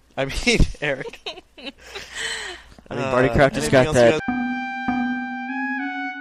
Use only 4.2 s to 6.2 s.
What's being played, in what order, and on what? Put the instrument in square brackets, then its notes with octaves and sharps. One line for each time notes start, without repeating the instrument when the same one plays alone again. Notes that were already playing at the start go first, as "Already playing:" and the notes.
Already playing: [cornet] G5
[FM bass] B3
B3
[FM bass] C4 [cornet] G#5
[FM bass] C#4 [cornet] F#5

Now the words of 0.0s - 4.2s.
I mean, Eric. I mean, Uh, Barty Crouch has got that.